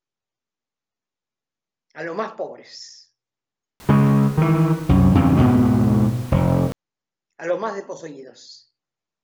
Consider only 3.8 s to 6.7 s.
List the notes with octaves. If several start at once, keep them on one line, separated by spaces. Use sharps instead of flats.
C#3 G#3
D#3 E3
C2 F#2
E2 G2 C#3 C4
D2 G#2 B2 B3
F1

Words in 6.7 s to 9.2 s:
a los más desposeídos,